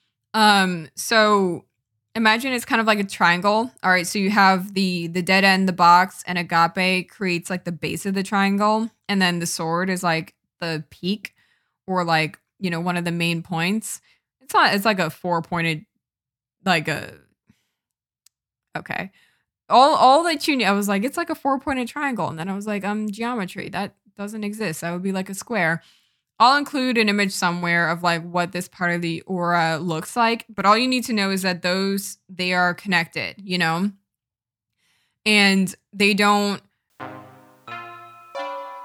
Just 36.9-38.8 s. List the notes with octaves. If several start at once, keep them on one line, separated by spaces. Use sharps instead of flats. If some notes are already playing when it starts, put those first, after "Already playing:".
G#2 C3
A#2 F4 E6 D#7
D4 C#5 D5 F5 G5 B5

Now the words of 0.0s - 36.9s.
Um, so imagine it's kind of like a triangle. All right, so you have the the dead end, the box, and agape creates like the base of the triangle, and then the sword is like the peak or like you know one of the main points. It's not. It's like a four pointed, like a. Okay, all all that you need. I was like, it's like a four pointed triangle, and then I was like, um, geometry that doesn't exist. That would be like a square. I'll include an image somewhere of like what this part of the aura looks like, but all you need to know is that those they are connected, you know? And they don't